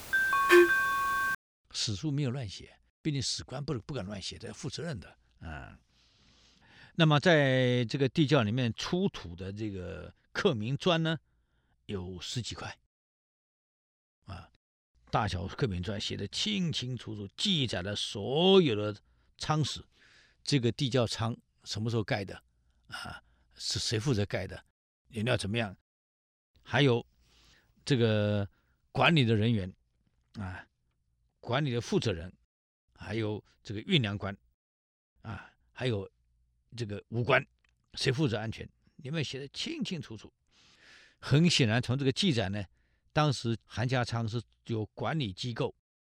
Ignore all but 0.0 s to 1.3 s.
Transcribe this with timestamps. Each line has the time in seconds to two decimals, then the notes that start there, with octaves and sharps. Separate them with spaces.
0.13 G6
0.33 C#6
0.50 F4 G6
0.69 G6